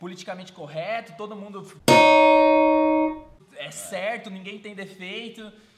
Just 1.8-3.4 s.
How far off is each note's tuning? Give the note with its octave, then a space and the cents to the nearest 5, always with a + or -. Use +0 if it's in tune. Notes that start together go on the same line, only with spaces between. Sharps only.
D#4 +0 C#5 +15